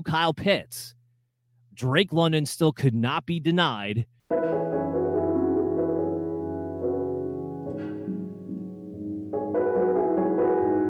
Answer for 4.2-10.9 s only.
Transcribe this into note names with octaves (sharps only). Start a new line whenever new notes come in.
E3 B4 E5
G#4 C#5
F#2 G#4 C#5
F#4 B4
F#2 E4 G#4
C#4 F#4
E3 E4 G#4
B4 E5
F#2 G#4 C#5
F#2
C#3 F#4 B4
E3
G#2 G#4 C#5
F#3
F#3
G#2
G#2 G#4 C#5
F#4 B4
F#3 F#4 B4
E4 G#4
F#3 G#4 C#5
F#4 B4
G#2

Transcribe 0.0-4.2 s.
Kyle Pitts, Drake London still could not be denied